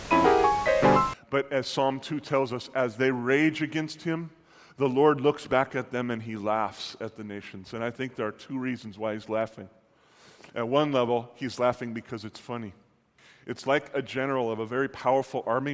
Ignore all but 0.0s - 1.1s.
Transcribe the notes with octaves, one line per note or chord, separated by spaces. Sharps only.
F2 C#4 E4 B5 D#7
E4 G4 G#4 A#4 F#5
G#5 C#6
C5 C#5 D#5 B6
B2 D3 G3 C5 G#5
C6 E6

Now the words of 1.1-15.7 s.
But as Psalm 2 tells us, as they rage against him, the Lord looks back at them and he laughs at the nations. And I think there are two reasons why he's laughing. At one level, he's laughing because it's funny. It's like a general of a very powerful army.